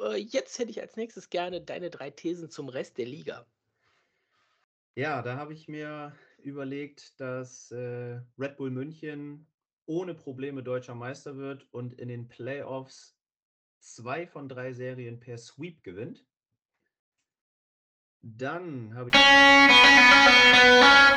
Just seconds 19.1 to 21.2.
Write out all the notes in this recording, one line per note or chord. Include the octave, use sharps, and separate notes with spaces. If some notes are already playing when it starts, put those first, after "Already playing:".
C#4
B3
C#4
B3
C#4
B3
B3
C#4